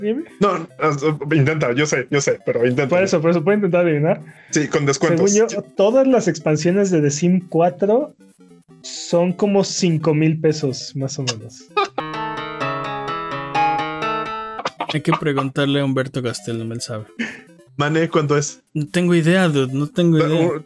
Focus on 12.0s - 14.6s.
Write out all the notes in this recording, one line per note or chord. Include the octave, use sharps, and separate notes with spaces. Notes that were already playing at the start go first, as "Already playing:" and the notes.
Already playing: D#3
A3
D#3
C#3 E5
G#3
E3
C#3
D#3 G#5
D#3
A3
A3